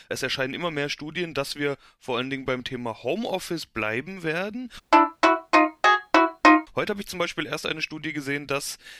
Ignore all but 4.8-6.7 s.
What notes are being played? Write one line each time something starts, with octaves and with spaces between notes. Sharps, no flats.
D4 E4
E4 F#4
D#4 F4
F#4 G#4
E4 F#4
D#4 F4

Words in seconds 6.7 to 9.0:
Heute habe ich zum Beispiel erst eine Studie gesehen, dass